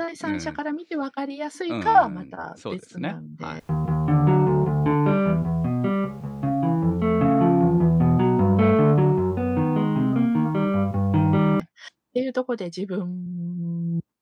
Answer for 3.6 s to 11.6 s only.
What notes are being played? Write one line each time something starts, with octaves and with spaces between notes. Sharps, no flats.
D#2
D#2
D3
F#3
D2
D2
D3
G3
E2
E2
B2
G3
C#2
C#2
C#3
E3
F2
A3
C#3
F3
E2
E2
B2
F#3
G2
A3
D3
F#3
F#2
B3
D#3
G#3
C3
A#3
D#3
G3
G2
G2
D#3
G3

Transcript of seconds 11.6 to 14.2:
っていうところで自分、